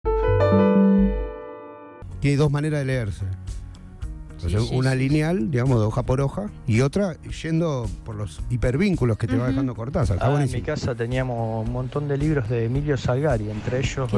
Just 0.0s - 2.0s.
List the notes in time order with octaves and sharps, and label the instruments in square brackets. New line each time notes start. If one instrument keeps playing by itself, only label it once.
[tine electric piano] G1 [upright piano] A4
[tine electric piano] G2 [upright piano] B4
[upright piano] D5
[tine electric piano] G3 [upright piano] A4
[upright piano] B4
[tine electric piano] G3
G1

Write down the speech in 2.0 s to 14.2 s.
Tiene dos maneras de leerse. Sí, Entonces, sí, una sí. lineal, digamos, de hoja por hoja, y otra yendo por los hipervínculos que te va Ujú. dejando Cortázar. Ah, en mi casa teníamos un montón de libros de Emilio Salgari, entre ellos Qué